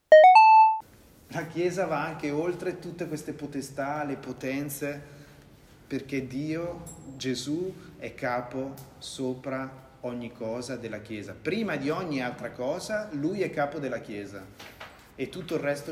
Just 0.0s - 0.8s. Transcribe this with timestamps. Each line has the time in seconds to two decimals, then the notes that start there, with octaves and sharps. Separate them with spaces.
0.12 D#5
0.24 F#5
0.35 A5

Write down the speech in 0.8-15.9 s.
La Chiesa va anche oltre tutte queste potestà, le potenze, perché Dio, Gesù, è capo sopra ogni cosa della Chiesa. Prima di ogni altra cosa, Lui è capo della Chiesa e tutto il resto